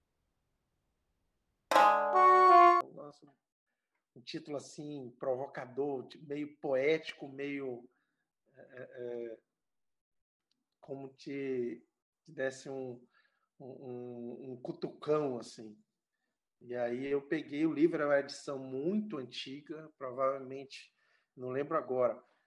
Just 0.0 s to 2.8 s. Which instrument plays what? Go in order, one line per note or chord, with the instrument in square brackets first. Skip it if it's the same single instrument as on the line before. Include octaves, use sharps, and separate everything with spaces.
[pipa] D3 G#3
[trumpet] F#4 [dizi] C#6
[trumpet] F4